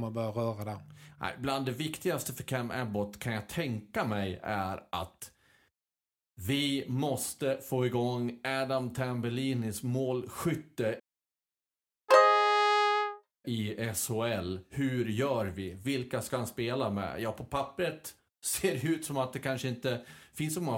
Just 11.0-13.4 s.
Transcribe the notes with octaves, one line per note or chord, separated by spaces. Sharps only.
G#4 C5 D#5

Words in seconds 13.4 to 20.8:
i SHL. Hur gör vi? Vilka ska han spela med? Ja, på pappret ser det ut som att det kanske inte finns så många